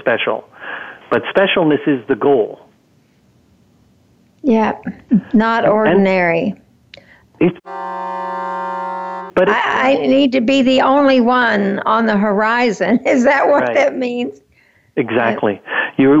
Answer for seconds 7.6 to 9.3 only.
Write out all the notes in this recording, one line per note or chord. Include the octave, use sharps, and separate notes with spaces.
F#3 F4 G4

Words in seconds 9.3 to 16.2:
but it's, I, I, need to be the only one on the horizon. Is that what right. that means? Exactly. You,